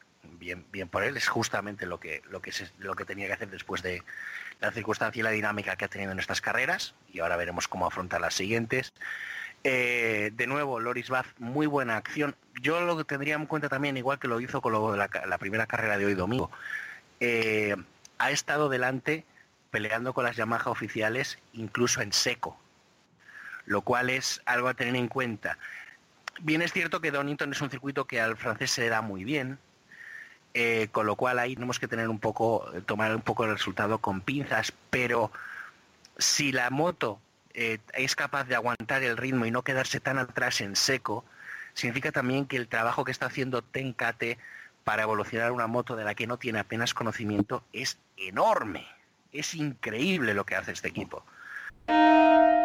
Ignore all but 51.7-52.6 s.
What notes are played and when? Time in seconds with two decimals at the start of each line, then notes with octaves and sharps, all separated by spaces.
51.88 D#4 F5
52.07 E5
52.17 F#5
52.26 F5